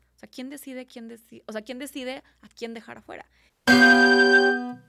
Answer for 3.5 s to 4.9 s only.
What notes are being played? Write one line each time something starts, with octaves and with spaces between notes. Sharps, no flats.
B3 C#4 F4 G4 G6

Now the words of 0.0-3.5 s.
O sea, ¿quién decide quién decide, o sea, quién decide a quién dejar afuera?